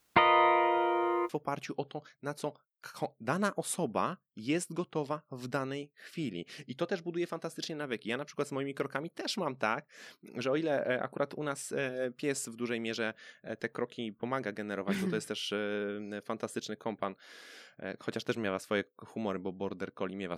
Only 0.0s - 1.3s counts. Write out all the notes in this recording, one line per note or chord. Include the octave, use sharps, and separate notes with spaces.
F4 A#4 B4 D#5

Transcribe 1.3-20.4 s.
w oparciu o to, na co dana osoba jest gotowa w danej chwili. I to też buduje fantastycznie nawyki. Ja na przykład z moimi krokami też mam tak, że o ile e, akurat u nas e, pies w dużej mierze e, te kroki pomaga generować, bo to jest też fantastyczny kompan, chociaż też miała swoje humory, bo Border Collie miewa